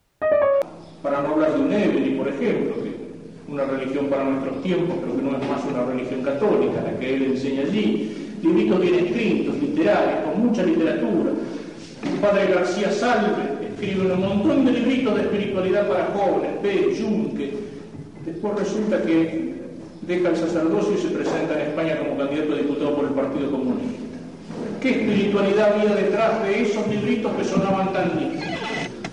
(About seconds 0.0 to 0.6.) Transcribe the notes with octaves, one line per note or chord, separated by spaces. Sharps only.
D#5
D5
C#5